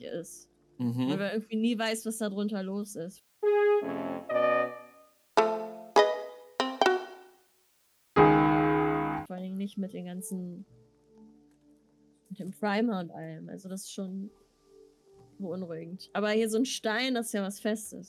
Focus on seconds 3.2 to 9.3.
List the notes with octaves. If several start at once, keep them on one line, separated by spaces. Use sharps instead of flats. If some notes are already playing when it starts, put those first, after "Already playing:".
G#4
F2 C3 A3 C#4
B2 C#4 D5 D#5
F3 A3
G#4 B4 D#5
C4
F#4 G5
C#2 D#3 G#4